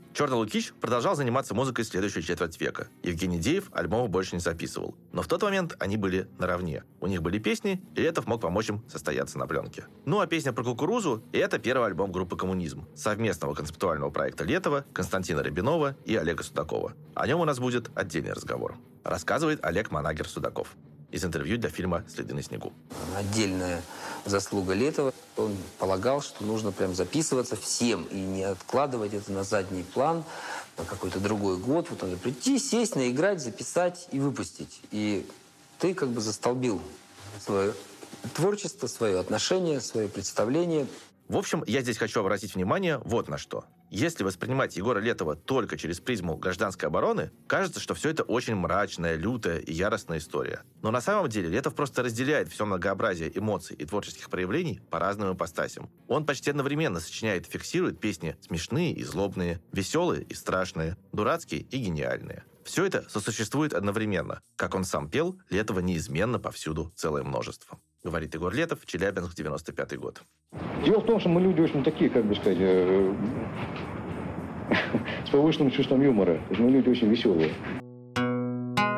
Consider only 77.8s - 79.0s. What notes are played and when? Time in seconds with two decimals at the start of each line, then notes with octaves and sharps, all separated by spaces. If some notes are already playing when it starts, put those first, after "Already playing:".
Already playing: B2
78.16 B2
78.77 G#3